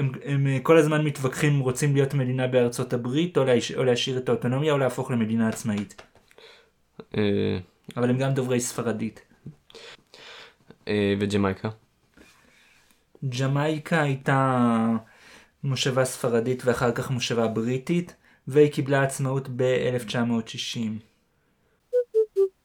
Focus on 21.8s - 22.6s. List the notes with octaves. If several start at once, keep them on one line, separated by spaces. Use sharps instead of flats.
B4
A4
G4